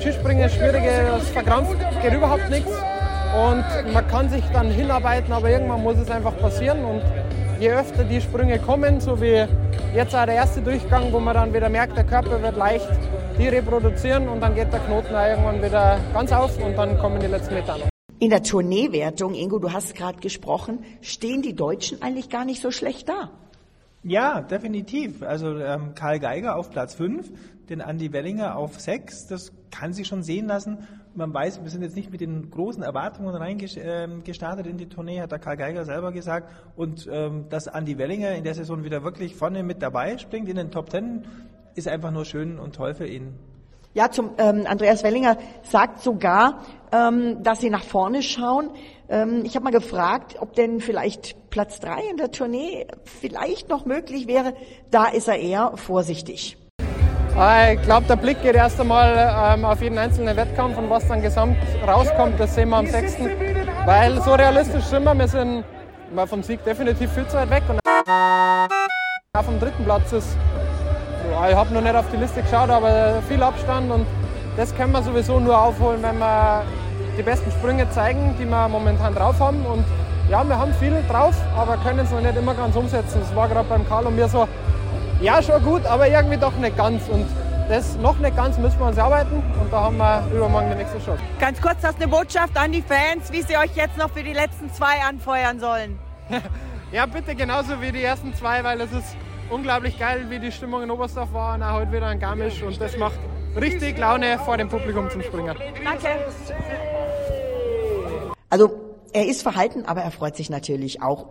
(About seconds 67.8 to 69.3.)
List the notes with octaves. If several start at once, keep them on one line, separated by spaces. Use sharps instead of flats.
E4 F#4 A#4
F#3 A#5
G4 E6
F#5